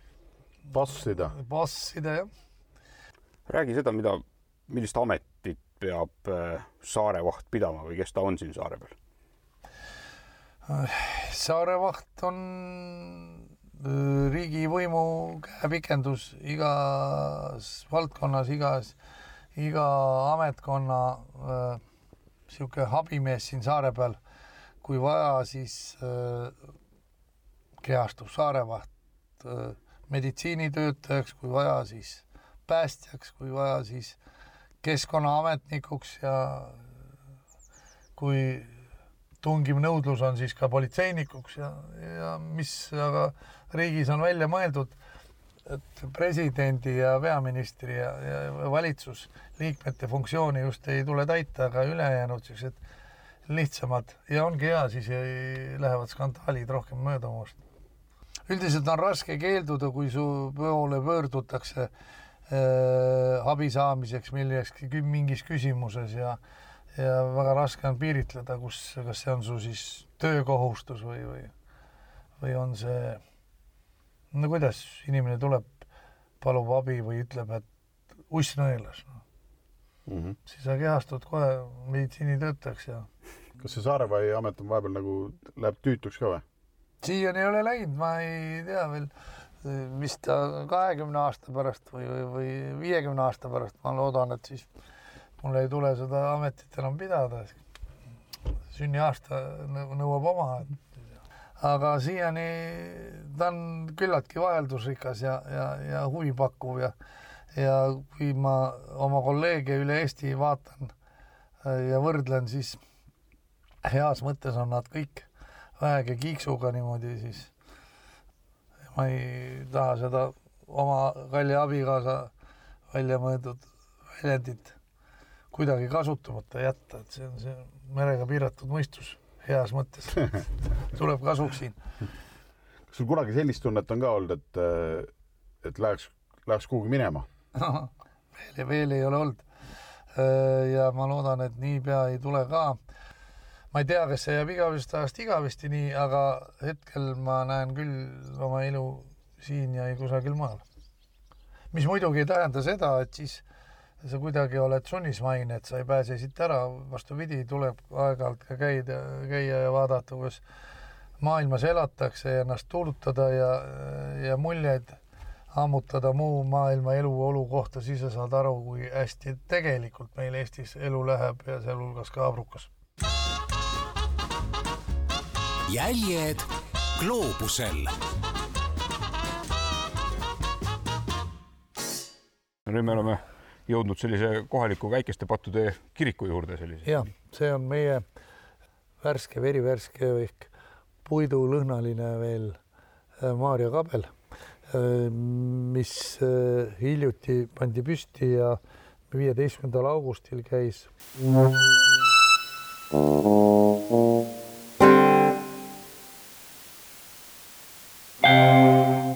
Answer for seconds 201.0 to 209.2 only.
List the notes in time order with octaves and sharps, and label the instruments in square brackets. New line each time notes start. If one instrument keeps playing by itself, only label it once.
[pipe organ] C3
F#6
E6
[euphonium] D2
G#2
A#2
[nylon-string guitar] D3 G3 C4
[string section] C3 [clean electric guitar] F5 G5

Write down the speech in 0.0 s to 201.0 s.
passida. passida, jah. räägi seda, mida, millist ametit peab äh, saarevaht pidama või kes ta on siin saare peal? saarevaht on äh, riigivõimu käepikendus igas valdkonnas, igas, iga ametkonna niisugune äh, abimees siin saare peal. Kui vaja, siis äh, kehastub saarevaht äh, meditsiinitöötajaks, kui vaja, siis päästjaks, kui vaja, siis keskkonnaametnikuks ja kui tungiv nõudlus on siis ka politseinikuks ja, ja mis aga riigis on välja mõeldud, et presidendi ja peaministri ja, ja valitsusliikmete funktsiooni just ei tule täita, aga ülejäänud siuksed lihtsamad ja ongi hea, siis ei, lähevad skandaalid rohkem mööda muust üldiselt on raske keelduda, kui su poole pöördutakse äh, abi saamiseks millekski mingis küsimuses ja ja väga raske on piiritleda, kus, kas see on su siis töökohustus või, või või on see no kuidas inimene tuleb, palub abi või ütleb, et uss nõelas no. Mm. -hmm. siis sa kehastud kohe meditsiinitöötajaks ja. kas see Saareväe amet on vahepeal nagu, läheb tüütuks ka või? siiani ei ole läinud, ma ei tea veel, mis ta kahekümne aasta pärast või, või, või viiekümne aasta pärast, ma loodan, et siis mul ei tule seda ametit enam pidada. sünniaasta nõuab oma. aga siiani ta on küllaltki vaheldusrikas ja, ja, ja huvipakkuv ja, ja kui ma oma kolleege üle Eesti vaatan ja võrdlen, siis heas mõttes on nad kõik vähegi kiiksuga niimoodi, siis ma ei taha seda oma kalli abikaasa välja mõeldud väljendit kuidagi kasutamata jätta, et see on see merega piiratud mõistus heas mõttes tuleb kasuks siin. kas sul kunagi sellist tunnet on ka olnud, et, et läheks, läheks kuhugi minema veel, veel ei ole olnud. ja ma loodan, et niipea ei tule ka ma ei tea, kas see jääb igavesest ajast igavesti nii, aga hetkel ma näen küll oma elu siin ja kusagil maal. mis muidugi ei tähenda seda, et siis sa kuidagi oled sunnismaine, et sa ei pääse siit ära, vastupidi, tuleb aeg-ajalt ka käida, käia ja vaadata, kuidas maailmas elatakse ja ennast tuulutada ja, ja muljeid ammutada muu maailma eluolu kohta, siis sa saad aru, kui hästi tegelikult meil Eestis elu läheb ja sealhulgas ka Abrukas jäljed gloobusel. nüüd me oleme jõudnud sellise kohaliku väikeste pattude kiriku juurde sellise. ja see on meie värske, verivärske ehk puidulõhnaline veel äh, Maarja kabel, mis äh, hiljuti pandi püsti ja viieteistkümnendal augustil käis